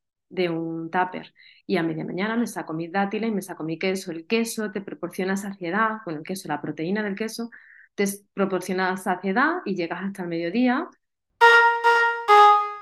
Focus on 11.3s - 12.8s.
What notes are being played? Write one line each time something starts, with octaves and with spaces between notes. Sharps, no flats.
A#4
A#4
G#4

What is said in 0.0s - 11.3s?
de un tupper. Y a media mañana me saco mis dátiles, me saco mi queso. El queso te proporciona saciedad, bueno, el queso, la proteína del queso, te proporciona saciedad y llegas hasta el mediodía.